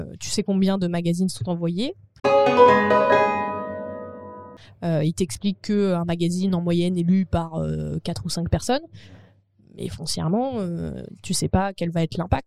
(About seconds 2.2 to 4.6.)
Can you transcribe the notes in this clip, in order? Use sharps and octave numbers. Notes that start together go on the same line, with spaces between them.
G#4 C#5
B3
B4
G#3
B4 D#5
C#5
G#4 D#5